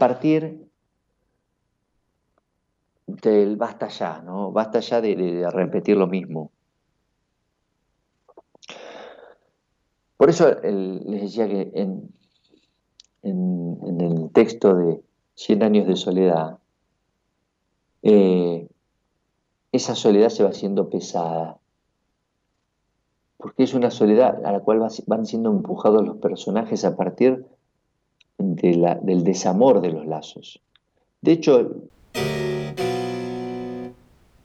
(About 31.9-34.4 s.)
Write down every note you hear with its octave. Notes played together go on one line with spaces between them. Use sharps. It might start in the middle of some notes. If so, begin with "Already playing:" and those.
D2 F#3 G4 A#4 D#5
B2 F3 F#3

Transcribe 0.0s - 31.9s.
partir del basta ya, ¿no? Basta ya de, repetir lo mismo. Por eso les decía que en, en el texto de Cien años de soledad, eh, esa soledad se va haciendo pesada. Porque es una soledad a la cual van siendo empujados los personajes a partir del desamor de los lazos. De hecho,